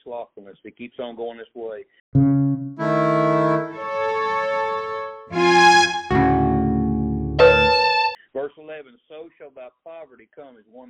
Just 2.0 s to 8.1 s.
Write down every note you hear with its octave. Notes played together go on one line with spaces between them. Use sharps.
C#3
D#3 A3 E4
A4 C#5
F2 F4 G#5
D2 A2 C#3 F#4
A#4 B4 C#5 A5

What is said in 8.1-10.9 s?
Verse 11, so shall thy poverty come as one